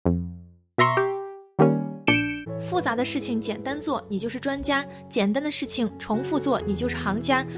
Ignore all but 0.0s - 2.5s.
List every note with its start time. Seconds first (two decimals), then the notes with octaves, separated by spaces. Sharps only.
0.06 F2
0.78 B2 E5 A#5 C6 C#6
0.97 G4
1.59 D#3 G3 A#3 C#4
2.07 A#1 D4 G6 C#7 D7 E7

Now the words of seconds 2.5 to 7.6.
：“复杂的事情简单做，你就是专家；简单的事情重复做，你就是行家；